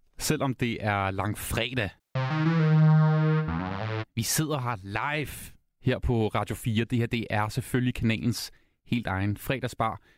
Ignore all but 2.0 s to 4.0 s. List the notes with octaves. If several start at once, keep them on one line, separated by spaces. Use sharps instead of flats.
C3
D#3
E3
D#3
E2
F#2
G2
A2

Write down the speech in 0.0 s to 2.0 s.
selvom det er langfredag.